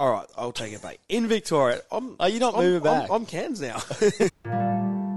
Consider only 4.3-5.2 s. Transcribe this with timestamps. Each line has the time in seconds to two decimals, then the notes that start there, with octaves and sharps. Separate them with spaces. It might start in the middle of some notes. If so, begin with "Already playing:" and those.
4.44 A#2
4.52 G3
4.59 A3